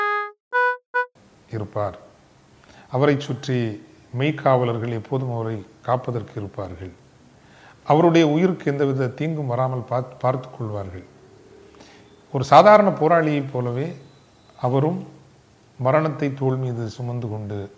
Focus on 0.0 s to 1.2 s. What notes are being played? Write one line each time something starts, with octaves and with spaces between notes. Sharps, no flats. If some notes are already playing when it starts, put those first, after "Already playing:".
Already playing: G#4
B4
B4